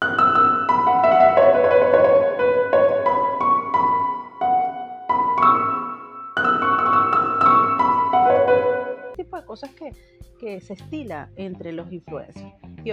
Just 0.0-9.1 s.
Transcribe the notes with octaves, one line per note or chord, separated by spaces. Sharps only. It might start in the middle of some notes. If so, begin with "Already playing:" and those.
F#6
E6
E6
B5
F#5
E5
F#5
E5
C#5
B4
C#5
B4
C#5
C#5
C#5
B4
C#5
B5
C#6
B5
F#5
B5
C#6
E6
F#6
E6
C#6
E6
C#6
E6
E6
E6
C#6
B5
F#5
B4
C#5
B4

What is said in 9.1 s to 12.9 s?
tipo de cosas que, que se estila entre los influencers y